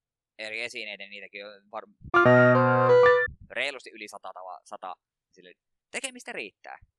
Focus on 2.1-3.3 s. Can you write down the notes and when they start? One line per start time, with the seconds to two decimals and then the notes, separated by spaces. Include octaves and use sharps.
2.14 F4 D6 F6
2.25 B2 D#5
2.54 C5
2.89 B4
3.03 D6 A6